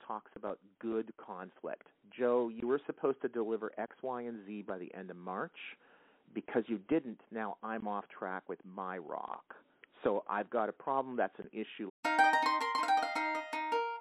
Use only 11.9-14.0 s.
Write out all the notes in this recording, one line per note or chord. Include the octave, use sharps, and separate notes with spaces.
D#4 F5
G5
D#5
A#5
D#4 C6
A#4 C6
C6
D#4 F5
G5
D#5
F5
D#4 F5
D#5
D#4
A#4